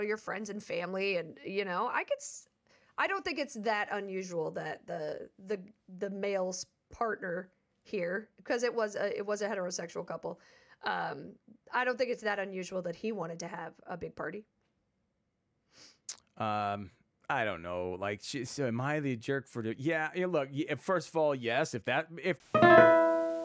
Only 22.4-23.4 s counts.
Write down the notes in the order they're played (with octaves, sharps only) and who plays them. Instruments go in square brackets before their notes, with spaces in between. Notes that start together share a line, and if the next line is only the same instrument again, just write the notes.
[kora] D#5
F4
E4
B4